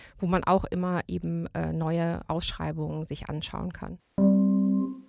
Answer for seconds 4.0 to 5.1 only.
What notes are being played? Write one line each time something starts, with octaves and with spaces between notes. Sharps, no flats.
G3 C4